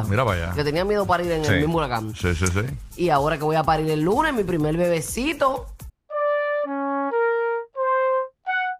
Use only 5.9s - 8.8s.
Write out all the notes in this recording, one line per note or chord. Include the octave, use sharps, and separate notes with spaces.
D5
C#4
A#4
C5
F#5